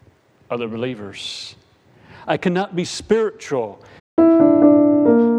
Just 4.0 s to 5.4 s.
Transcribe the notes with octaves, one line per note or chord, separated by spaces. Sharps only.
E4
D4
D4
A#3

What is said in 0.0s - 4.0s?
other believers. I cannot be spiritual.